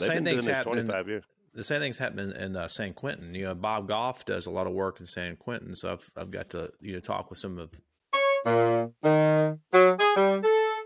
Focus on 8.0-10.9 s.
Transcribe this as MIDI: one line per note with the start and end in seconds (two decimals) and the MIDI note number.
8.13 8.35 73
8.44 8.81 46
9.03 9.48 51
9.72 9.89 54
9.99 10.15 68
10.15 10.36 55
10.43 10.79 69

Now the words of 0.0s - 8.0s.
the They've same been doing thing's this happening- twenty five years. The same thing's happening in uh, San Quentin. You know, Bob Goff does a lot of work in San Quentin, so I've I've got to you know talk with some of